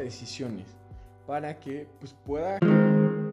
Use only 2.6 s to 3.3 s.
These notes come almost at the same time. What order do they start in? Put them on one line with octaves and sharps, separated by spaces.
F3 G#3 D#3 C4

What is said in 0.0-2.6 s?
decisiones para que pues, pueda